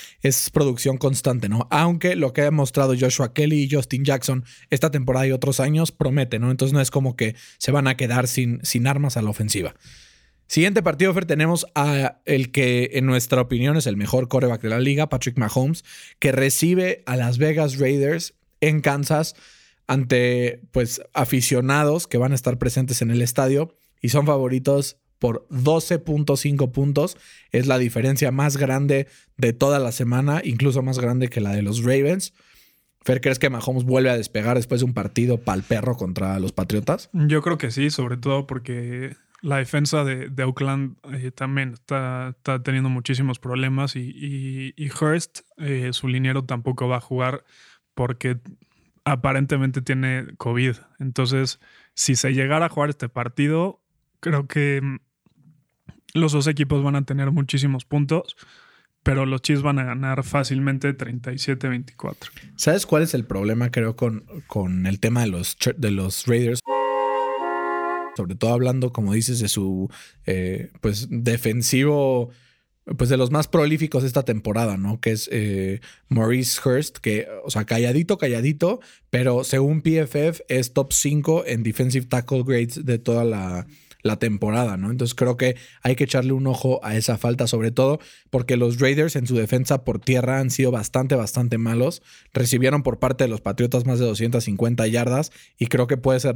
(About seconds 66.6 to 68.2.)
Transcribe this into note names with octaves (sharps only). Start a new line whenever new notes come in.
C#4 G#4 C5 A#5
C#4 F4 G#4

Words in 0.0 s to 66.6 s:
es producción constante, ¿no? Aunque lo que ha demostrado Joshua Kelly y Justin Jackson esta temporada y otros años promete, ¿no? Entonces no es como que se van a quedar sin, sin armas a la ofensiva. Siguiente partido, Fer, tenemos a el que en nuestra opinión es el mejor coreback de la liga, Patrick Mahomes, que recibe a Las Vegas Raiders en Kansas ante pues aficionados que van a estar presentes en el estadio y son favoritos por 12.5 puntos. Es la diferencia más grande de toda la semana, incluso más grande que la de los Ravens. Fer, ¿crees que Mahomes vuelve a despegar después de un partido pal perro contra los Patriotas? Yo creo que sí, sobre todo porque la defensa de, de Oakland eh, también está, está teniendo muchísimos problemas y, y, y Hurst, eh, su liniero, tampoco va a jugar porque aparentemente tiene COVID. Entonces, si se llegara a jugar este partido, creo que mm, los dos equipos van a tener muchísimos puntos, pero los Chiefs van a ganar fácilmente 37-24. ¿Sabes cuál es el problema, creo, con, con el tema de los, de los Raiders?